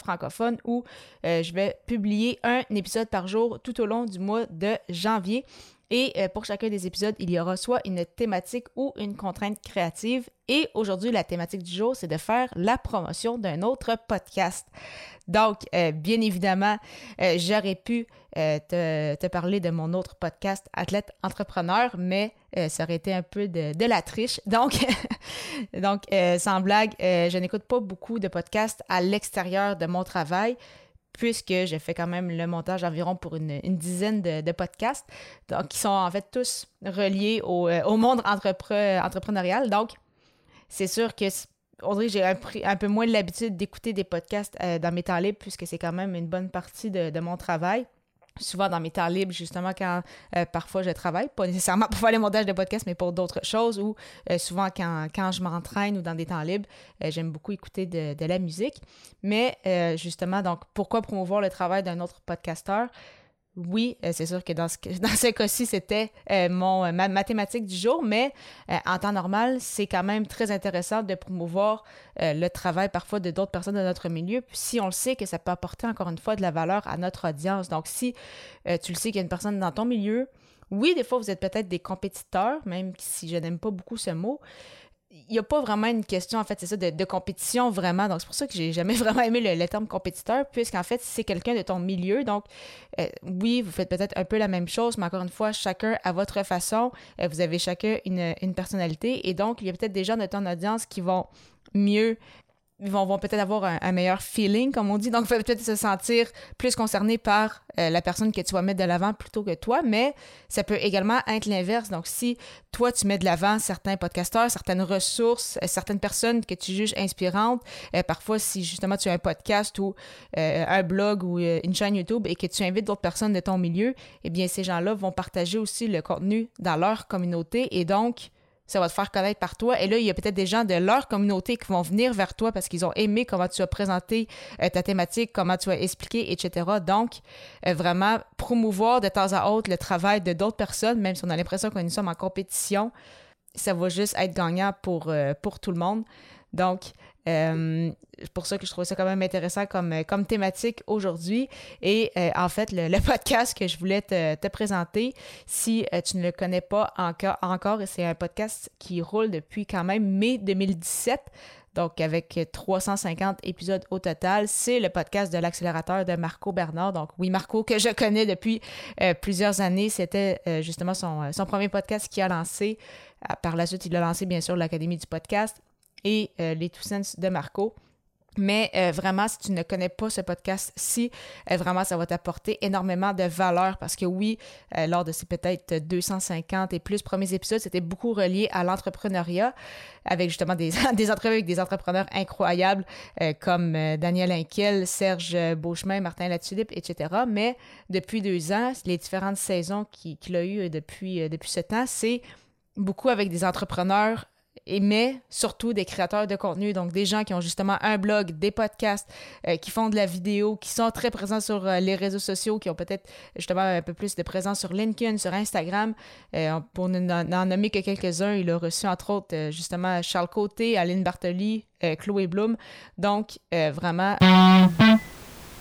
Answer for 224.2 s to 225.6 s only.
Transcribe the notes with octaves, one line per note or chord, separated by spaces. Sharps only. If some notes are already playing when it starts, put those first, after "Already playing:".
F#3
A3